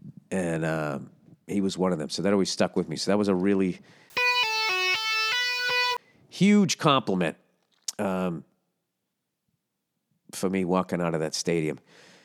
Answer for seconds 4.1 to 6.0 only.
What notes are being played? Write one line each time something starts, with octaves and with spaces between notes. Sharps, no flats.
B4
A4
F#4
A4
B4
B4